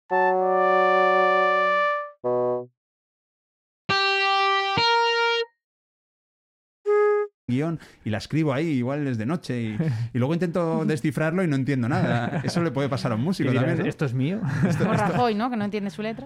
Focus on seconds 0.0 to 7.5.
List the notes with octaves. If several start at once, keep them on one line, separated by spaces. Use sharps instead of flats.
F#3 A5
D5
B2
G4
A#4
G#4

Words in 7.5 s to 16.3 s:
guion y la escribo ahí, igual es de noche, y, y luego intento descifrarlo y no entiendo nada. Eso le puede pasar a un músico dirás, también. ¿no? esto es mío. Como Rajoy, ¿no? Que no entiende su letra.